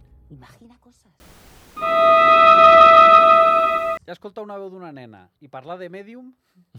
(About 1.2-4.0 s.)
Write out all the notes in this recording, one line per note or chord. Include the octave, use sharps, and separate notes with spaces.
E5 D#6